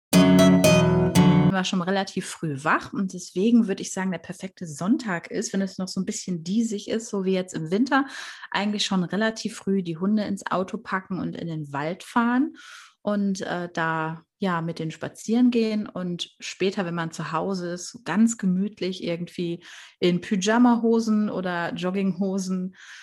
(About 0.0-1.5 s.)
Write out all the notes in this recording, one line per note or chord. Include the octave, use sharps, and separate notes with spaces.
F#2 D3 F#3 D#5
E5
E2 B2 F#3 D#5
F2 D3 F#3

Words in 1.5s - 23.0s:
immer schon relativ früh wach und deswegen würde ich sagen, der perfekte Sonntag ist, wenn es noch so ein bisschen diesig ist, so wie jetzt im Winter, eigentlich schon relativ früh die Hunde ins Auto packen und in den Wald fahren und äh, da ja mit den spazieren gehen und später, wenn man zu Hause ist, ganz gemütlich irgendwie in Pyjamahosen oder Jogginghosen